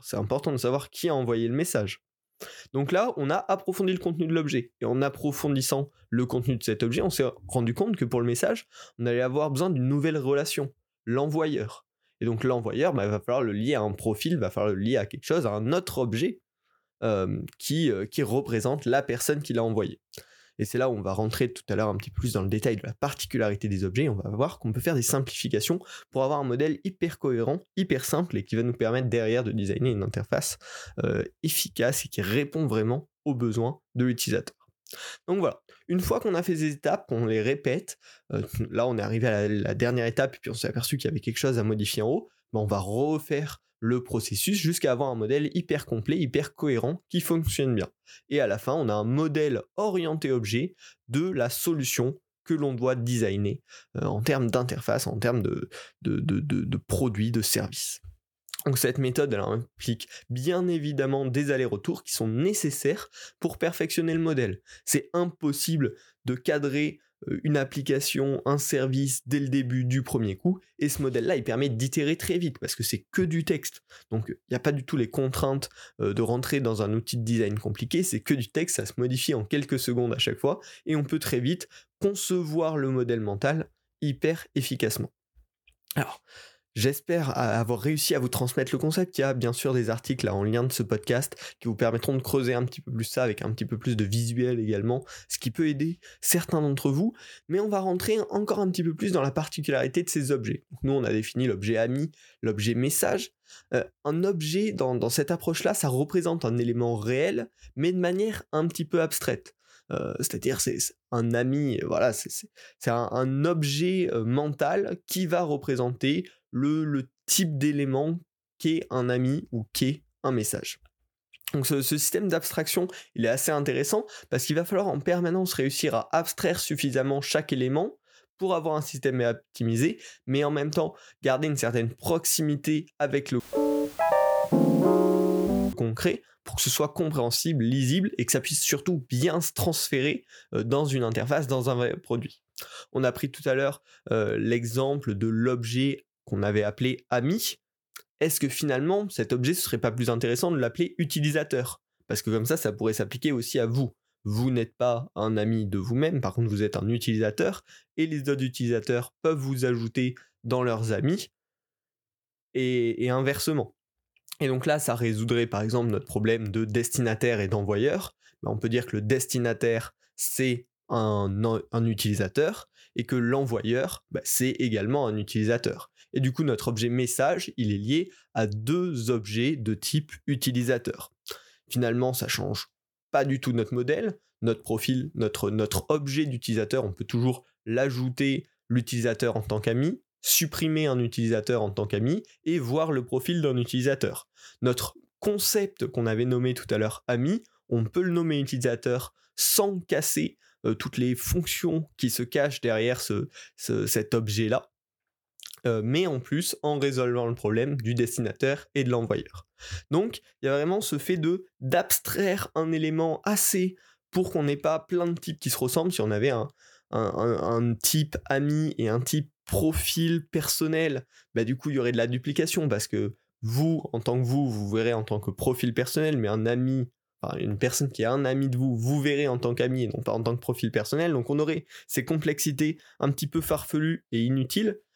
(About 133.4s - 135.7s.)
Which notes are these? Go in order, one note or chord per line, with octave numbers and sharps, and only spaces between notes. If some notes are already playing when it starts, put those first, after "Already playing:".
D4 A4 C#5
E5 G#5 B5
C5 D5 D#5 G5 A#5
D#3 F3 A3 A#3 C4 C#4
F#3 D#4 F4 G#4
C2 G3 B3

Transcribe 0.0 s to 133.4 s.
C'est important de savoir qui a envoyé le message. Donc là, on a approfondi le contenu de l'objet. Et en approfondissant le contenu de cet objet, on s'est rendu compte que pour le message, on allait avoir besoin d'une nouvelle relation l'envoyeur. Et donc l'envoyeur, bah, il va falloir le lier à un profil, il va falloir le lier à quelque chose, à un autre objet euh, qui, euh, qui représente la personne qui l'a envoyé. Et c'est là où on va rentrer tout à l'heure un petit peu plus dans le détail de la particularité des objets. On va voir qu'on peut faire des simplifications pour avoir un modèle hyper cohérent, hyper simple et qui va nous permettre derrière de designer une interface euh, efficace et qui répond vraiment aux besoins de l'utilisateur. Donc voilà, une fois qu'on a fait ces étapes, qu'on les répète, euh, là on est arrivé à la, dernière étape et puis on s'est aperçu qu'il y avait quelque chose à modifier en haut, ben on va refaire le processus jusqu'à avoir un modèle hyper complet, hyper cohérent qui fonctionne bien. Et à la fin, on a un modèle orienté objet de la solution que l'on doit designer euh, en termes d'interface, en termes de, de, de, de produits, de services. Donc cette méthode elle implique bien évidemment des allers-retours qui sont nécessaires pour perfectionner le modèle. C'est impossible de cadrer une application, un service dès le début du premier coup, et ce modèle-là, il permet d'itérer très vite, parce que c'est que du texte. Donc il n'y a pas du tout les contraintes euh, de rentrer dans un outil de design compliqué, c'est que du texte, ça se modifie en quelques secondes à chaque fois, et on peut très vite concevoir le modèle mental hyper efficacement. Alors, J'espère avoir réussi à vous transmettre le concept. Il y a bien sûr des articles en lien de ce podcast qui vous permettront de creuser un petit peu plus ça avec un petit peu plus de visuel également, ce qui peut aider certains d'entre vous. Mais on va rentrer encore un petit peu plus dans la particularité de ces objets. nous, on a défini l'objet ami, l'objet message. Euh, un objet dans, dans cette approche-là, ça représente un élément réel, mais de manière un petit peu abstraite. Euh, c'est-à-dire c'est un ami, voilà, c'est un, objet euh, mental qui va représenter le, type d'élément qu'est un ami ou qu'est un message. Donc ce, système d'abstraction, il est assez intéressant parce qu'il va falloir en permanence réussir à abstraire suffisamment chaque élément pour avoir un système optimisé, mais en même temps garder une certaine proximité avec le